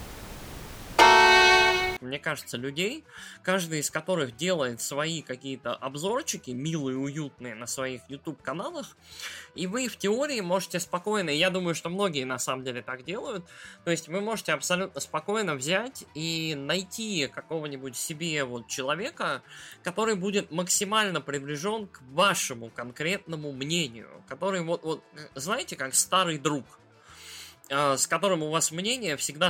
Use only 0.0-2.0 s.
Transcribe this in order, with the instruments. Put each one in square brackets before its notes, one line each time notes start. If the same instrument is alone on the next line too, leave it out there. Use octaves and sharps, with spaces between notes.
[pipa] A3 A#3 [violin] F#4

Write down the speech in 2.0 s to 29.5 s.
мне кажется, людей, каждый из которых делает свои какие-то обзорчики, милые, уютные, на своих YouTube-каналах. И вы в теории можете спокойно, я думаю, что многие на самом деле так делают, то есть вы можете абсолютно спокойно взять и найти какого-нибудь себе вот человека, который будет максимально приближен к вашему конкретному мнению, который вот, вот знаете, как старый друг, э, с которым у вас мнения всегда